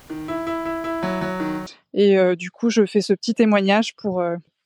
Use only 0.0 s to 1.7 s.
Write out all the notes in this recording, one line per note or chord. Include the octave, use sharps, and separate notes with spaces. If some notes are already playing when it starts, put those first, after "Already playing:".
D#3
E4
E4
E4
E4
F#3
F#3
D#3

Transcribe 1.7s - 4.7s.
Et euh, du coup, je fais ce petit témoignage pour euh,